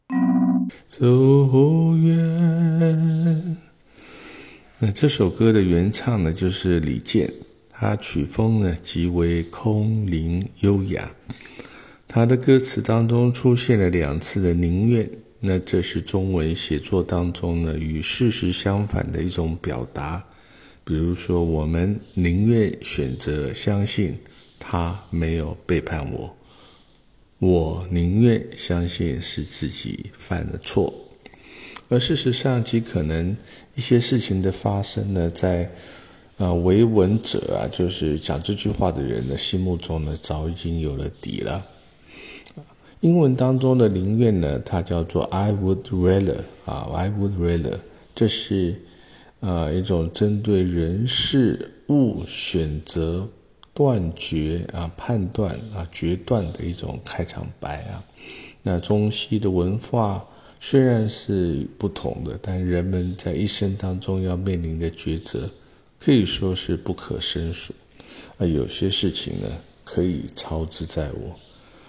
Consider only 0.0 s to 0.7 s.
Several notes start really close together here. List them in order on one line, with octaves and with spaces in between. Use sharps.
C4 F#3 B3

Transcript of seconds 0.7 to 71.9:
走远。那这首歌的原唱呢，就是李健，他曲风呢极为空灵优雅，他的歌词当中出现了两次的宁愿。那这是中文写作当中呢与事实相反的一种表达，比如说，我们宁愿选择相信他没有背叛我，我宁愿相信是自己犯了错，而事实上极可能一些事情的发生呢，在呃维稳者啊，就是讲这句话的人的心目中呢，早已经有了底了。英文当中的宁愿呢，它叫做 I would rather 啊，I would rather，这是呃一种针对人事物选择断绝啊判断啊决断的一种开场白啊。那中西的文化虽然是不同的，但人们在一生当中要面临的抉择可以说是不可胜数啊。有些事情呢，可以操之在我。